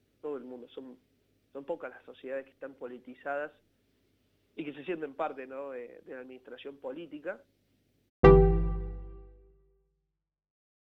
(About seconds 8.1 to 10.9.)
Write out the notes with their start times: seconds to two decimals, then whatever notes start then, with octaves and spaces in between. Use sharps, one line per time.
8.23 G1 E3 G4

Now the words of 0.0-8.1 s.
todo el mundo. Son, son pocas las sociedades que están politizadas y que se sienten parte ¿no? de la administración política